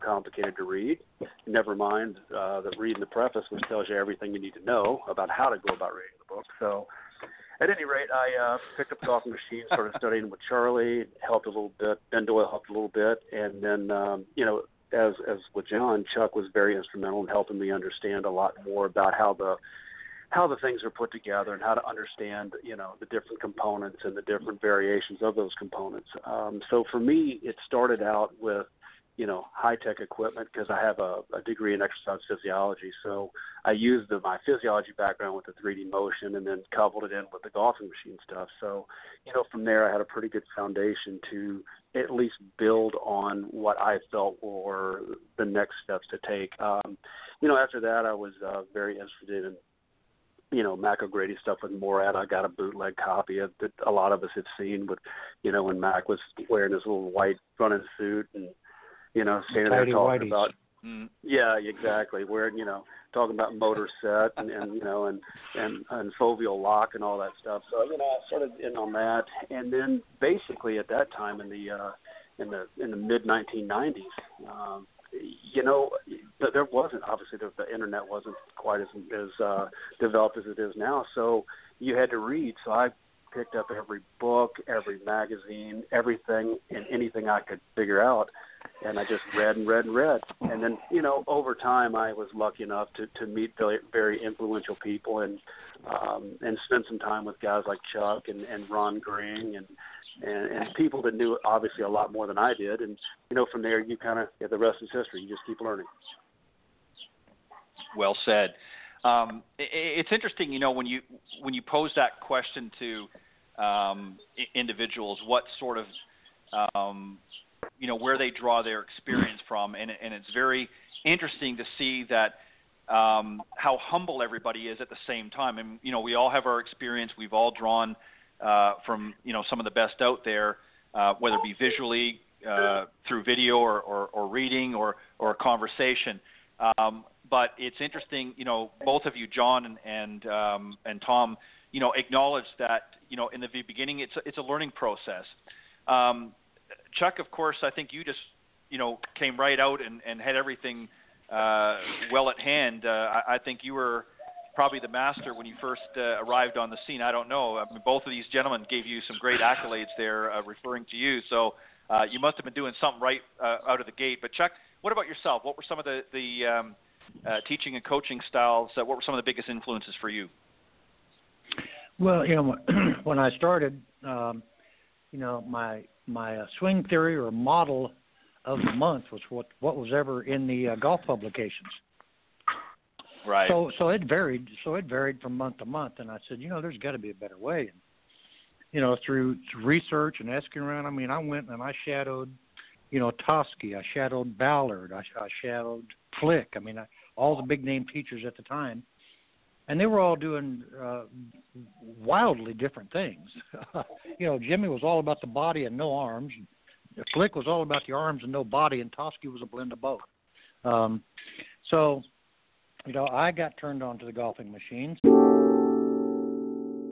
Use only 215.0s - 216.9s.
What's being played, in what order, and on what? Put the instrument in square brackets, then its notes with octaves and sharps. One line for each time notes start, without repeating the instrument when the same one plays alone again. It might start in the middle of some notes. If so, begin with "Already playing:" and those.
[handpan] A#3 C#4 D#4 F#4 G4 A4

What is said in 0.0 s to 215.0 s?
complicated to read. Never mind uh, that reading the preface, which tells you everything you need to know about how to go about reading the book. So, at any rate, I uh, picked up the golfing machine, started studying with Charlie, helped a little bit. Ben Doyle helped a little bit, and then um, you know, as as with John, Chuck was very instrumental in helping me understand a lot more about how the how the things are put together and how to understand, you know, the different components and the different variations of those components. Um, so for me, it started out with you know high tech equipment because I have a, a degree in exercise physiology. So I used the, my physiology background with the 3D motion and then coupled it in with the golfing machine stuff. So you know from there I had a pretty good foundation to at least build on what I felt were the next steps to take. Um, you know after that I was uh, very interested in you know Mac O'Grady stuff with Morad. I got a bootleg copy of that a lot of us had seen with, you know, when Mac was wearing his little white running suit and you know, standing there talking whiteys. about Mm. yeah, exactly. Where you know, talking about motor set and, and you know, and and and foveal lock and all that stuff. So you know, I started in on that, and then basically at that time in the uh, in the in the mid 1990s, um, you know, th- there wasn't obviously the, the internet wasn't quite as as uh, developed as it is now. So you had to read. So I picked up every book, every magazine, everything and anything I could figure out and I just read and read and read. And then, you know, over time, I was lucky enough to to meet very, very influential people and um, and spend some time with guys like Chuck and, and Ron Gring and, and and people that knew obviously a lot more than I did. And you know, from there, you kind of yeah, the rest is history. You just keep learning. Well said. Um, i it's interesting, you know, when you when you pose that question to um, individuals, what sort of um, you know where they draw their experience from, and, and it's very interesting to see that um, how humble everybody is at the same time. And you know, we all have our experience. We've all drawn uh, from you know some of the best out there, uh, whether it be visually uh, through video or, or, or reading or or a conversation. Um, but it's interesting, you know, both of you, John and and, um, and Tom, you know, acknowledge that you know in the beginning it's a, it's a learning process. Um, Chuck, of course, I think you just you know came right out and, and had everything uh, well at hand. Uh, I, I think you were probably the master when you first uh, arrived on the scene. I don't know. I mean, both of these gentlemen gave you some great accolades there, uh, referring to you. So uh, you must have been doing something right uh, out of the gate. But Chuck, what about yourself? What were some of the the um, uh, teaching and coaching styles? Uh, what were some of the biggest influences for you? Well, you know, when I started, um, you know, my my swing theory or model of the month was what what was ever in the golf publications. Right. So so it varied. So it varied from month to month, and I said, you know, there's got to be a better way. And you know, through, research and asking around, I mean, I went and I shadowed, you know, Toski. I shadowed Ballard. I, I shadowed Flick. I mean, I, all the big name teachers at the time, and they were all doing uh, wildly different things. you know, Jimmy was all about the body and no arms. Flick was all about the arms and no body, and Toski was a blend of both. Um, so, you know, I got turned on to the golfing machine.